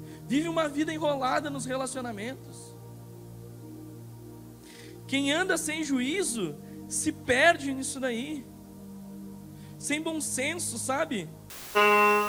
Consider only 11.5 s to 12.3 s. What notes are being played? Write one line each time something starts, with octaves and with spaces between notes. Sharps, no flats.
G#3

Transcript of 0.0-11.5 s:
vive uma vida enrolada nos relacionamentos. Quem anda sem juízo se perde nisso daí. Sem bom senso, sabe?